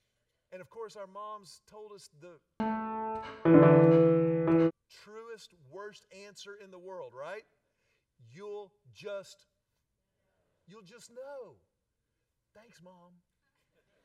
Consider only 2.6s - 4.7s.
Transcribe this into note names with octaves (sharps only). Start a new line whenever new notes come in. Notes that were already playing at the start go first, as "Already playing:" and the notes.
Already playing: A3
E3
D3
E3
E3